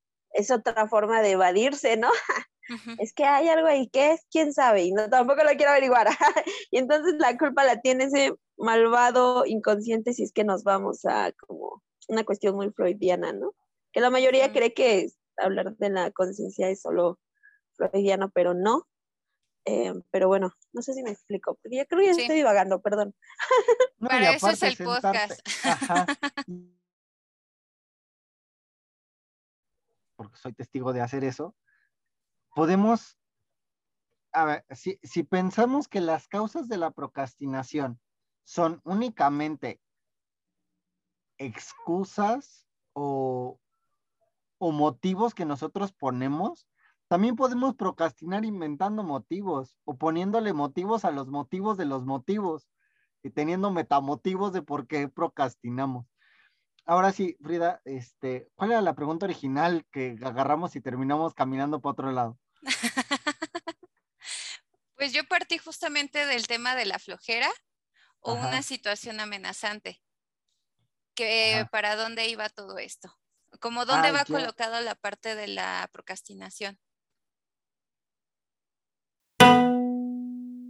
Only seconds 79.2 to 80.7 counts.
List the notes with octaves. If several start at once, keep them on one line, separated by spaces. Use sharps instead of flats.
B3